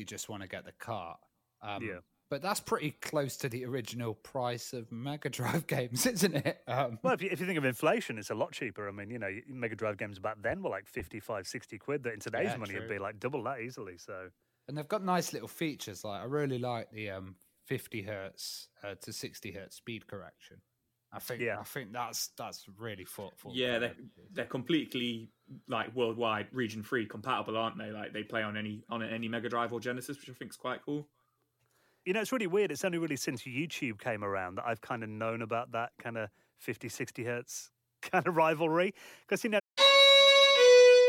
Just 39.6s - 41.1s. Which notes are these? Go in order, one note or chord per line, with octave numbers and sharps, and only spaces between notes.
C#5
B4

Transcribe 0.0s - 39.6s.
you just want to get the cart. Um, Yeah. But that's pretty close to the original price of Mega Drive games, isn't it? Um, Well, if you, if you think of inflation, it's a lot cheaper. I mean, you know, Mega Drive games back then were like 55, 60 quid. That in today's Yeah, money would be like double that easily. So, and they've got nice little features. Like I really like the um, fifty hertz uh, to sixty hertz speed correction. I think Yeah. I think that's that's really thoughtful. yeah, they're, they're completely like worldwide region free compatible, aren't they? Like they play on any on any Mega Drive or Genesis, which I think is quite cool. You know, it's really weird. It's only really since YouTube came around that I've kind of known about that kind of 50, 60 hertz kind of rivalry. Because, you know,